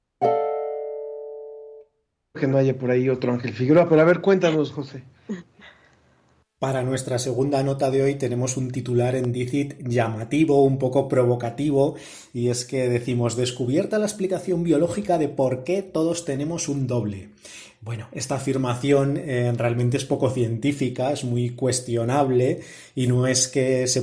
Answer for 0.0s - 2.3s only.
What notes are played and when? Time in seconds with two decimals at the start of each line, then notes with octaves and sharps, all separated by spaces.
0.21 A4 D5 D#5 F5 F#5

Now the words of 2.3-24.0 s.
que no haya por ahí otro Ángel Figueroa, pero a ver, cuéntanos, José. Para nuestra segunda nota de hoy tenemos un titular en Dicit llamativo, un poco provocativo, y es que decimos descubierta la explicación biológica de por qué todos tenemos un doble. Bueno, esta afirmación eh, realmente es poco científica, es muy cuestionable y no es que se